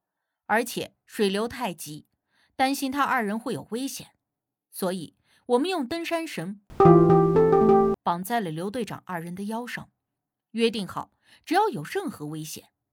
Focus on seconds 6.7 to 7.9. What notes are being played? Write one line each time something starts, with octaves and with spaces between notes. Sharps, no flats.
G4
E3 F4
E3 G4
C4 A4
G4
A3
G4